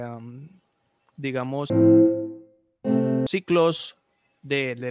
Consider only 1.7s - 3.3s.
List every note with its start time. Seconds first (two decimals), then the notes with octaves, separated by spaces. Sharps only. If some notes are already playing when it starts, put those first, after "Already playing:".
Already playing: A2 F3 C4
2.84 C3 A3 C4